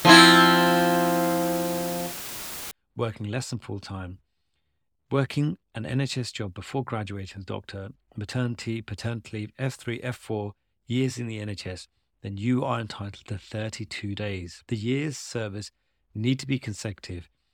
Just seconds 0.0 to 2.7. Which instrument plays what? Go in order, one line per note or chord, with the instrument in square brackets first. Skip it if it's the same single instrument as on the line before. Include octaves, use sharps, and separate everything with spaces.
[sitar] F3 C4 E4